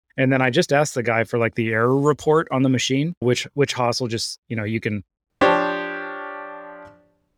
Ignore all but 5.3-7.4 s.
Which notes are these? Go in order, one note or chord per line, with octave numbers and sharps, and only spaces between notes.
F3 D4 G4 C5 C#5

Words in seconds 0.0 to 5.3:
And then I just asked the guy for like the error report on the machine, which which will just, you know, you can